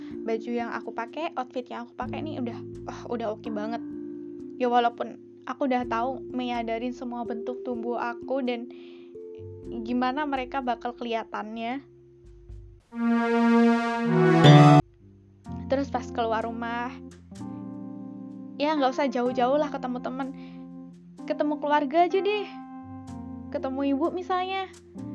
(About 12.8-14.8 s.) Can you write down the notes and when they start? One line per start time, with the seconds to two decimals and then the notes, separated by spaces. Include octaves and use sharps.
12.91 A#3
14.04 E3 F#4
14.44 D3 E5 D6 D#6